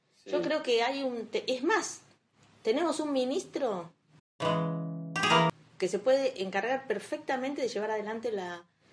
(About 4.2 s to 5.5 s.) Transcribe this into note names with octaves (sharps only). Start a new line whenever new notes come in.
C#3 E3 G#3
G4
G#4
E3 A#3 E4 A#4